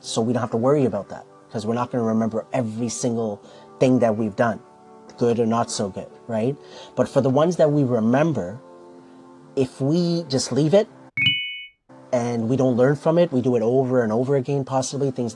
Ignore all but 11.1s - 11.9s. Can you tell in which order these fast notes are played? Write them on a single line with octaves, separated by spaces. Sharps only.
C#7 D#7 F#7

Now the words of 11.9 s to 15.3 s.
and we don't learn from it, we do it over and over again, possibly things